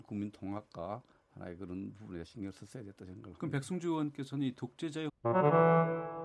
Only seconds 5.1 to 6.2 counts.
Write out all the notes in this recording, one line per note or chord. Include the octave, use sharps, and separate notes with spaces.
A#2
F#3
D3
E3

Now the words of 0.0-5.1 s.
국민 통합과 하나의 그런 부분에 신경을 썼어야 됐다 생각을 그럼 백승주 의원께서는 이 독재자의